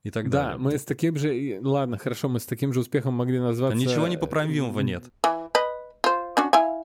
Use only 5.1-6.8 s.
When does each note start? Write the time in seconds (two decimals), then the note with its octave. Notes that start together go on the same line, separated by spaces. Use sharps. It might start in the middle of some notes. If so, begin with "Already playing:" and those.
5.24 E3
5.55 B4 D#5
6.04 F4 C5
6.37 C#4 D4 F#4
6.53 E4 F5 G#5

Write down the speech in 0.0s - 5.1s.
и так да, далее. Да, мы с таким же, ладно, хорошо, мы с таким же успехом могли назваться... Да ничего непоправимого нет,